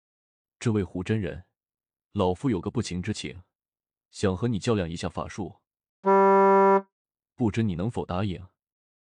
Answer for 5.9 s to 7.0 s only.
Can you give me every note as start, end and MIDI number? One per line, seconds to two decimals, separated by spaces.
6.06 6.77 55